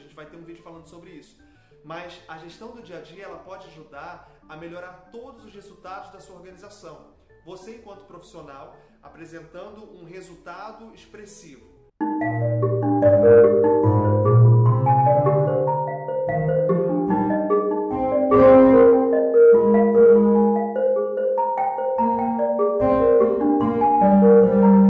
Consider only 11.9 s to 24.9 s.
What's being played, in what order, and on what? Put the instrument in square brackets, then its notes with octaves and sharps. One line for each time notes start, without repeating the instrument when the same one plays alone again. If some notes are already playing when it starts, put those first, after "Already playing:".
[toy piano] D#4
[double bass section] A#2 [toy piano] F5
[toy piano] D5
G4
D4
[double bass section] G#2 [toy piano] D5
[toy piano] A#4
G4
D#4
[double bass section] G#2 [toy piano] F4
[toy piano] C5
[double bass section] A#2 [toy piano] G#4
[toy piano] F4
[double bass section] C3 [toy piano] C6
[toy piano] G#5
[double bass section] D3 [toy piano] D5
[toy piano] G4
C5
A#5
F5
C5
[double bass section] D#3 [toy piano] F5
[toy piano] C5
[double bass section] F3 [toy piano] G4
[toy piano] D4
[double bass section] G3 [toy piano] D#4
[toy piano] D#5
G#4
D#4
[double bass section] C4 [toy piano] G5
[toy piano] D5
[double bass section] C4 [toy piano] G#4
[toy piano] F4
A#4
G5
D#5
A#4
[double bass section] G#3 [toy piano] F4
[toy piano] F5
[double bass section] G#3 [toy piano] A#4
[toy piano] F4
G#5
F5
C5
G#4
C5
A#5
G5
C5
[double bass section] A#3 [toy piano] A#5
[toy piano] G5
D5
G#4
[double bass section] C4 [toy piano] D5
[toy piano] A#4
[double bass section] A#3 [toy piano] G4
[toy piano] D4
[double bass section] A#3 [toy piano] C6
[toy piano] G#5
[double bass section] G3 [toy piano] D5
[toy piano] A#4
[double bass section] G3 [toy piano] C5
[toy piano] A#5